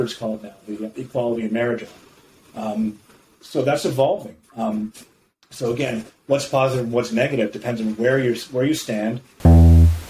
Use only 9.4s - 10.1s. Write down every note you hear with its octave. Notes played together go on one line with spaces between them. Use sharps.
E2